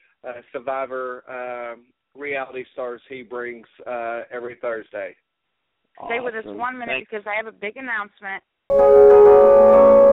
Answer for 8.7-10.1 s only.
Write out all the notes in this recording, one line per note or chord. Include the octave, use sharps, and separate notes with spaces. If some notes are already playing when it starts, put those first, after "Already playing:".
Already playing: G#3 C#5
B3 G#4 B4
B3
F#3 G#4 B4
F#3 B4 D5
A3
B2
F#2 C#5 D5 E5
A3